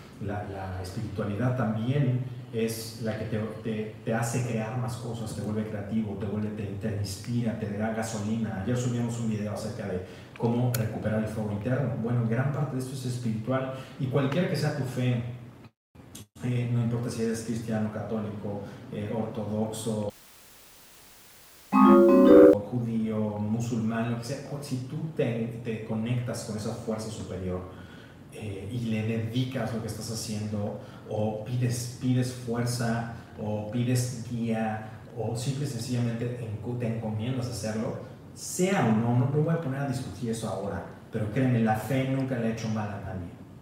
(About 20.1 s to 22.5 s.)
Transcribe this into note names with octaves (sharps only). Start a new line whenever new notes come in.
G3 G#3 C4 A5 C#6 D#6
F4 C#5
G3 A#3 C4 D4 F#4 C#5
D4 D#4 F#4 G4 B4 C#5